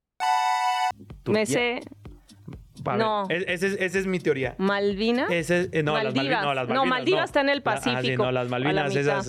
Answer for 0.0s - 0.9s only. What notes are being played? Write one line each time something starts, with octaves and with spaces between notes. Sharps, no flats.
F#5 A5 B5